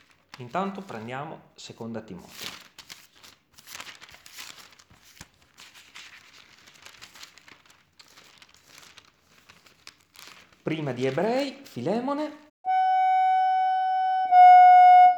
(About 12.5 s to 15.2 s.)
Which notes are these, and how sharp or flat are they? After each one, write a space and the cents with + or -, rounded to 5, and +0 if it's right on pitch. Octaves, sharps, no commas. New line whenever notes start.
F#5 +25
F#5 -30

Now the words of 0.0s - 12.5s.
intanto prendiamo Seconda Timoteo. Prima di Ebrei, Filemone,